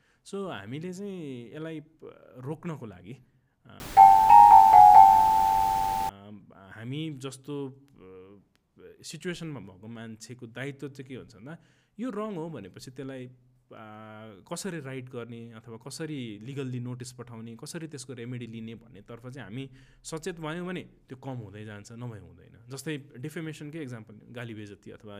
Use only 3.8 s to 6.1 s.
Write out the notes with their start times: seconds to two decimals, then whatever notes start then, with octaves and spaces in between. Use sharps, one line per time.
3.97 G5 A5
4.29 G#5 A#5
4.51 G5 A5
4.73 F#5 G#5
4.95 G5 A5